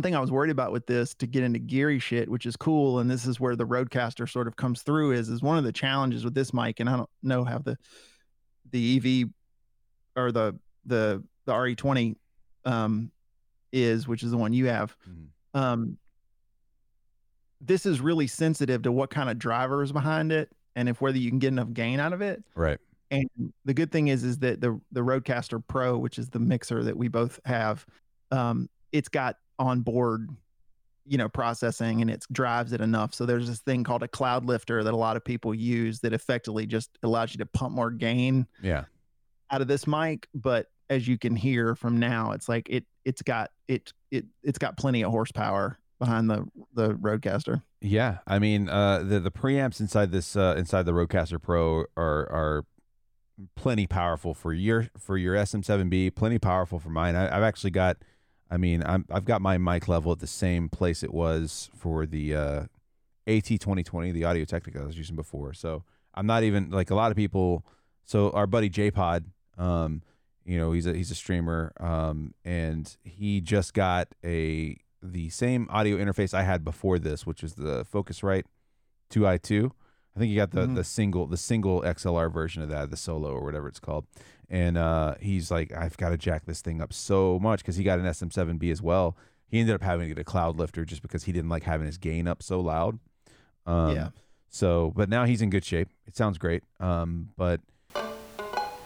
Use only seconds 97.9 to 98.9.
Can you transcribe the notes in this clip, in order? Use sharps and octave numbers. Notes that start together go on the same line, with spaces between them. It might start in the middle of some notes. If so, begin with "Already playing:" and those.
A3 C4 D5
G#3
B4 G#5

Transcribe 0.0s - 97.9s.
thing I was worried about with this to get into geary shit, which is cool, and this is where the Rodecaster sort of comes through, is is one of the challenges with this mic, and I don't know how the the EV or the the the RE20 um, is, which is the one you have. Mhm. Um, this is really sensitive to what kind of driver is behind it, and if whether you can get enough gain out of it. Right. And the good thing is, is that the the Rodecaster Pro, which is the mixer that we both have, um, it's got onboard, you know, processing and it drives it enough. So there's this thing called a cloud lifter that a lot of people use that effectively just allows you to pump more gain Yeah. out of this mic. But as you can hear from now, it's like it it's got it it it's got plenty of horsepower behind the the Rodecaster. Yeah, I mean, uh, the the preamps inside this uh, inside the Rodecaster Pro are are plenty powerful for your for your SM7B. Plenty powerful for mine. I, I've actually got, I mean, I'm I've got my mic level at the same place it was for the uh, AT2020, the Audio Technica I was using before. So I'm not even like a lot of people. So our buddy J Pod, um, you know, he's a he's a streamer, um, and he just got a the same audio interface I had before this, which is the Focusrite 2i2. I think he got the Mhm. the single the single XLR version of that, the solo or whatever it's called. And uh, he's like, I've got to jack this thing up so much because he got an SM7B as well. He ended up having to get a cloud lifter just because he didn't like having his gain up so loud. Um, Yeah. So, but now he's in good shape. It sounds great. Um, but